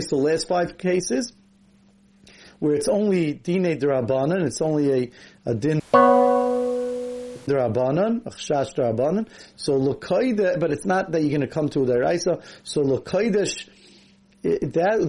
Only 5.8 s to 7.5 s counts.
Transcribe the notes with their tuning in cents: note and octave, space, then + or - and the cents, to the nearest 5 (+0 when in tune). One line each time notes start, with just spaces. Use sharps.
B3 +0 C#5 -15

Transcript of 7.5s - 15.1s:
derabanan, a chash derabanan. So lokaidish, but it's not that you're going to come to a dairaisa. So lokaidish that,